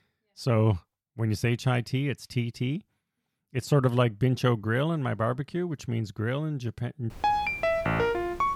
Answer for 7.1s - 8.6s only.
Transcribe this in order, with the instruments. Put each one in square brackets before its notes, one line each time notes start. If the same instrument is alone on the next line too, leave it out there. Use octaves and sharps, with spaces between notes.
[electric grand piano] G#5
D7
E5
A1
A#4
F4
C#6